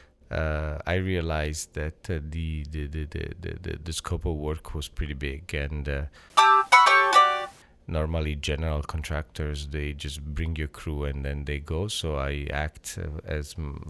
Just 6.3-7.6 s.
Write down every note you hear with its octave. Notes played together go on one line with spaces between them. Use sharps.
G4 A5 D6 E6
F#5 B5 C#6 E6
G4 A4 C#5 C#6
F#4 G4 D5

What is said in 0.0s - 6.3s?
uh, I realized that uh, the, the, the, the, the, the, scope of work was pretty big, and uh,